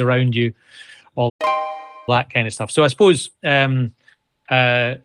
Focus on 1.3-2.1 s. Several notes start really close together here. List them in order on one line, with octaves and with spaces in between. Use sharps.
D#5 C6 G5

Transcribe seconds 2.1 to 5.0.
that kind of stuff. So I suppose. Um, uh,